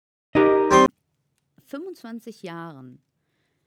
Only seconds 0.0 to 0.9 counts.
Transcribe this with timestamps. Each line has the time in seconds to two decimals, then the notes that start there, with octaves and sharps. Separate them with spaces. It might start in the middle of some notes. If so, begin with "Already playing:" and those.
0.35 D#4 G4 A#4 D#5
0.71 G3 C4 C6 D#6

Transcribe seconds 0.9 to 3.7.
25 Jahren.